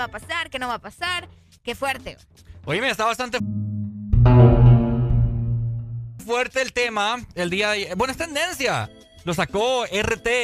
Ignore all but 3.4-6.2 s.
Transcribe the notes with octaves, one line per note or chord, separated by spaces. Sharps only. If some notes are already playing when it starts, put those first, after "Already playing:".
Already playing: G#2
A#2
B2
A#2
B2
A#2
A#2